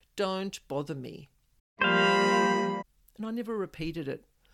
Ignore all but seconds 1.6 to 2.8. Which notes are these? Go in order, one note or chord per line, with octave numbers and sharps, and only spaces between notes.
F3 G3 A#3 C5 F5 B5